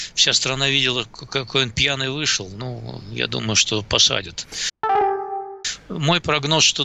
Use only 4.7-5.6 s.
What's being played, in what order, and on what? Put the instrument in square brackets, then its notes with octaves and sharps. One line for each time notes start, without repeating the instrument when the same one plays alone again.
[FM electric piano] A4
G4
G#4
G4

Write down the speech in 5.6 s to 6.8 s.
Мой прогноз, что